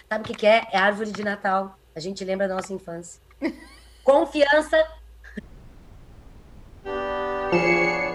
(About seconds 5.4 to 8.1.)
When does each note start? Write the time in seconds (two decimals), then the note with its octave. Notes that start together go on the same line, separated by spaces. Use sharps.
6.86 B3 D4 G4
7.52 F3 G#4 C#5 C7 C#7 E7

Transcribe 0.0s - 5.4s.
Sabe o que, que é? É árvore de Natal. A gente lembra da nossa infância. Confiança.